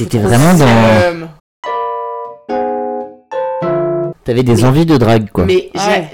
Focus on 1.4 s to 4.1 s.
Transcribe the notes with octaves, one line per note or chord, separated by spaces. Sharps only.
A#4 D5 F5 B5
B3 D#4 G#4 C5 F#5 G#5
B4 C5 A5
D3 F3 F4 B4 E5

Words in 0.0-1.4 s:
t'étais vraiment dans.